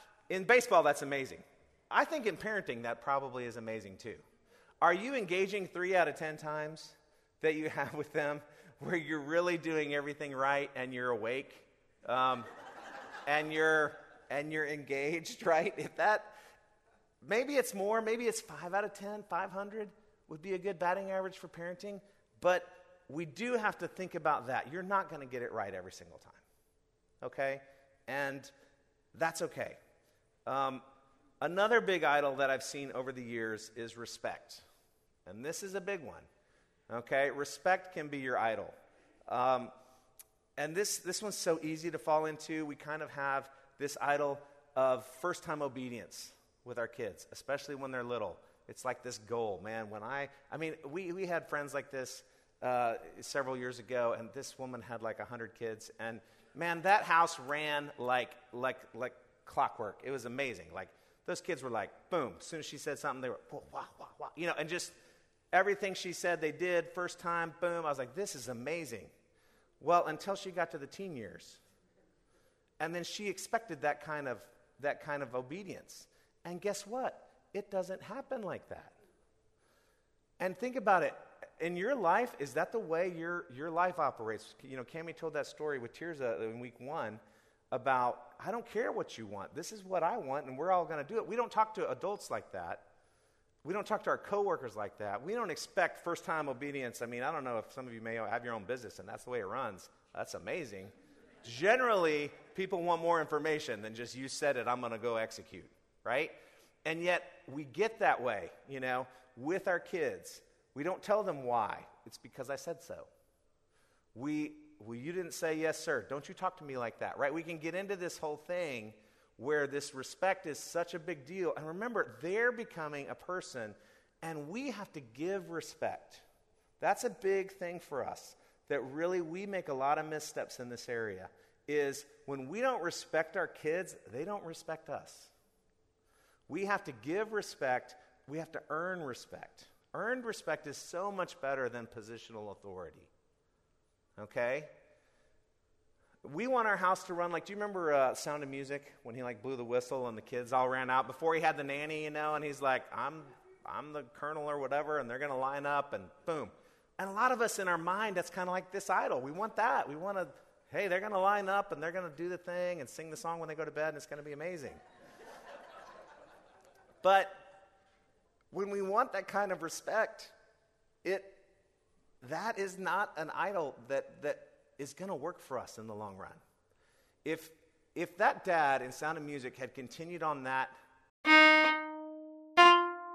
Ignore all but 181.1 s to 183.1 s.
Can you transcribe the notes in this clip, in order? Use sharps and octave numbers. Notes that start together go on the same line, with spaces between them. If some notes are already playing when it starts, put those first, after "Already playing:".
D#4
F4